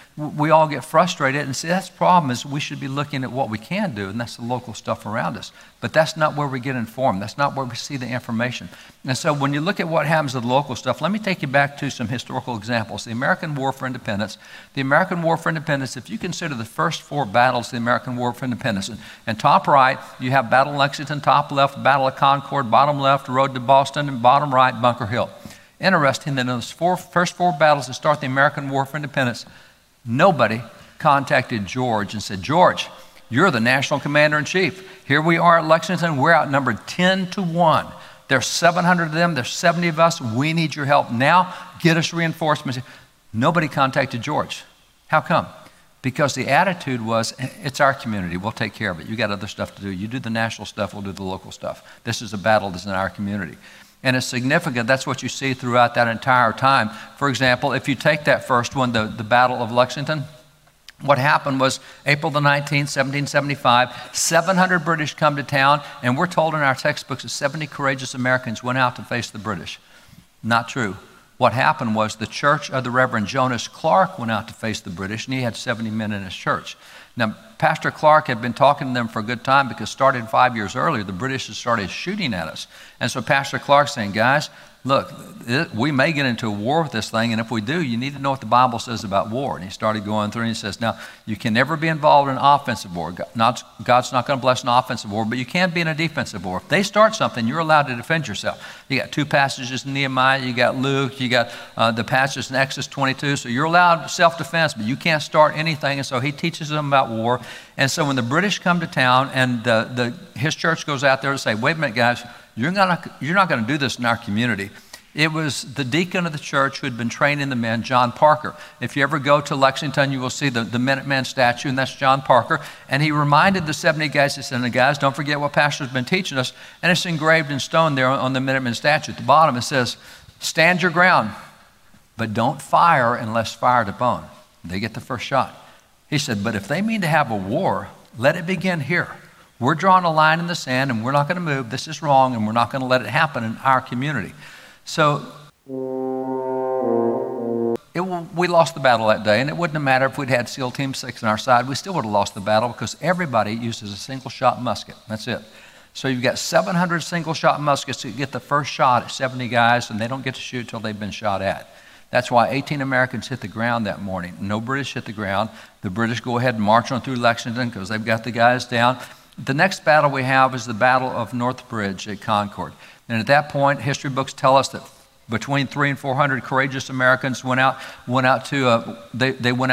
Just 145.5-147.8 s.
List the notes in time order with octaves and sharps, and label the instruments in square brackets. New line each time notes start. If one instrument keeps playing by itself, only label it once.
[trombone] C3
C3
A#2
C3
A#2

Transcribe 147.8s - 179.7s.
it, we lost the battle that day, and it wouldn't have mattered if we'd had SEAL Team 6 on our side. We still would have lost the battle because everybody uses a single shot musket. That's it. So you've got 700 single shot muskets to get the first shot at 70 guys, and they don't get to shoot until they've been shot at. That's why 18 Americans hit the ground that morning. No British hit the ground. The British go ahead and march on through Lexington because they've got the guys down. The next battle we have is the Battle of North Bridge at Concord. And at that point, history books tell us that between three and 400 courageous Americans went out, went out to, uh, they, they went